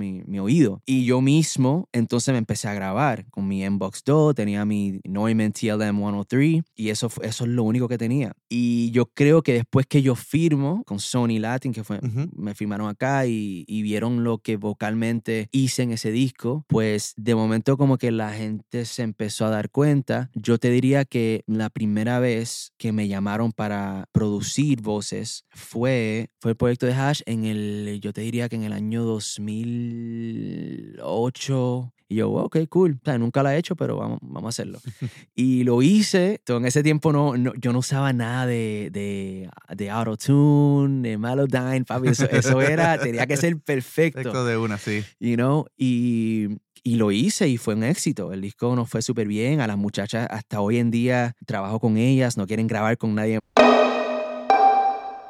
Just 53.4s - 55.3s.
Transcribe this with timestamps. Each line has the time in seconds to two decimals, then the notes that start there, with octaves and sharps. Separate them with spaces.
53.57 B3 D#5
54.50 G5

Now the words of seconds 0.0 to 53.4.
mi, mi oído. Y yo mismo entonces me empecé a grabar con mi Inbox 2, tenía mi Neumann TLM 103 y eso, eso es lo único que tenía. Y yo creo que después que yo firmo con Sony Latin, que fue, me firmaron acá y, y vieron lo que vocalmente hice en ese disco, pues de momento como que la gente se empezó a dar cuenta. Yo te diría que la primera vez que me llamaron para producir voces fue, fue el proyecto de Hash en el, yo te diría que en el año 2008. Y yo, ok, cool. O sea, nunca lo he hecho, pero vamos, vamos a hacerlo. y lo hice. en ese tiempo no, yo no usaba nada de, de, de autotune, de Melodyne, papi. Eso, eso, era, tenía que ser perfecto. Perfecto de una, sí. You know? Y y lo hice y fue un éxito. El disco nos fue súper bien. A las muchachas hasta hoy en día trabajo con ellas, no quieren grabar con nadie